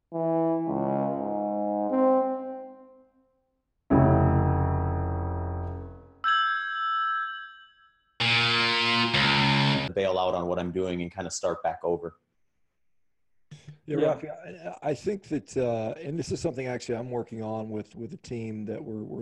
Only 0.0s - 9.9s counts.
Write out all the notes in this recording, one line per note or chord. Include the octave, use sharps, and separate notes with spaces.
E3
C#2
G#2
C4
F1 C#3 E4
E6 G6 G#6 F#7
A#2
C#2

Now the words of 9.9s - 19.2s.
bail out on what I'm doing and kind of start back over? Yeah, yeah. Rafi, I think that, uh, and this is something actually I'm working on with with a team that we're we're